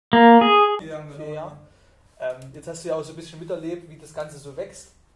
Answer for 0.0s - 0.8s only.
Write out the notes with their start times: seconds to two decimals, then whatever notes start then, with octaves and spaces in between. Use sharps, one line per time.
0.13 A#3
0.41 G#4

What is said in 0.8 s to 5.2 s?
Vier Jahre, vier Jahre. Ähm, jetzt hast du ja auch so ein bisschen miterlebt, wie das Ganze so wächst